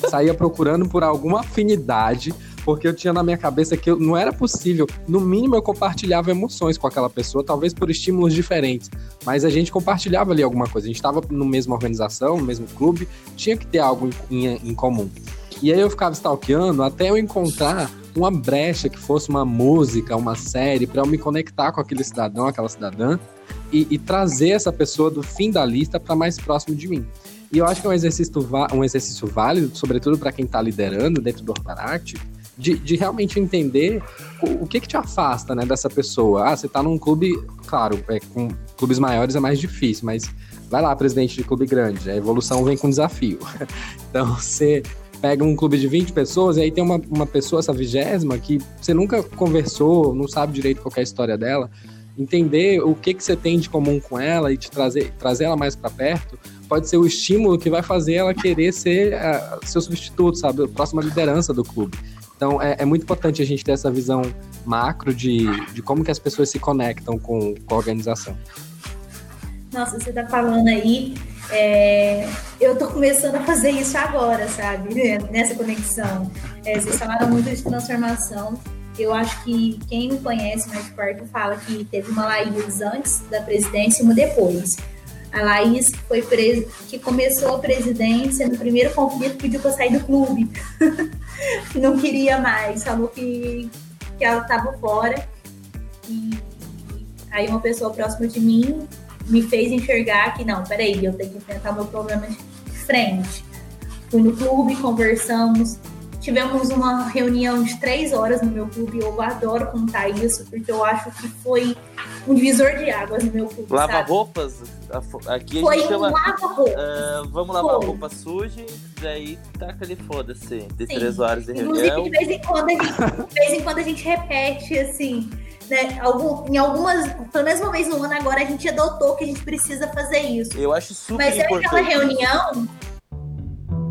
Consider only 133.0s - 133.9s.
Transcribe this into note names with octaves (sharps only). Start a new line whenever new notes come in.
D2
F#1
F2 E3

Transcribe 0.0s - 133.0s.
saía procurando por alguma afinidade, porque eu tinha na minha cabeça que eu, não era possível. No mínimo, eu compartilhava emoções com aquela pessoa, talvez por estímulos diferentes, mas a gente compartilhava ali alguma coisa. A gente estava na mesma organização, no mesmo clube, tinha que ter algo em, em, em comum. E aí eu ficava stalkeando até eu encontrar uma brecha que fosse uma música, uma série, para eu me conectar com aquele cidadão, aquela cidadã, e, e trazer essa pessoa do fim da lista para mais próximo de mim. E eu acho que é um exercício, um exercício válido, sobretudo para quem está liderando dentro do Ortaract, de, de, realmente entender o, o, que que te afasta né, dessa pessoa. Ah, você está num clube, claro, é, com clubes maiores é mais difícil, mas vai lá, presidente de clube grande, a evolução vem com desafio. então, você pega um clube de 20 pessoas e aí tem uma, uma pessoa, essa vigésima, que você nunca conversou, não sabe direito qual é a história dela, entender o que, que você tem de comum com ela e te trazer, trazer ela mais para perto, pode ser o estímulo que vai fazer ela querer ser uh, seu substituto, sabe? A próxima liderança do clube. Então é, é, muito importante a gente ter essa visão macro de, de como que as pessoas se conectam com, com a organização. Nossa, você está falando aí é, eu tô começando a fazer isso agora, sabe? Nessa conexão. É, vocês falaram muito de transformação. Eu acho que quem me conhece mais de perto fala que teve uma Laís antes da presidência e uma depois. A Laís foi presa, que começou a presidência no primeiro conflito, pediu para sair do clube. Não queria mais, falou que, que ela estava fora. E aí uma pessoa próxima de mim me fez enxergar que não, peraí, eu tenho que enfrentar meu problema de frente. Fui no clube, conversamos, tivemos uma reunião de três horas no meu clube. Eu adoro contar isso, porque eu acho que foi um divisor de águas no meu clube. Lava roupas? Aqui foi um chama, lava roupas. Uh, vamos lavar foi. roupa suja, daí taca ali, foda-se. De Sim. três horas de reunião. Inclusive, de vez em quando a gente, de vez em quando a gente repete assim né, algum, em algumas, pelo menos uma vez no ano agora, a gente adotou que a gente precisa fazer isso. Eu acho super Mas importante. é aquela reunião,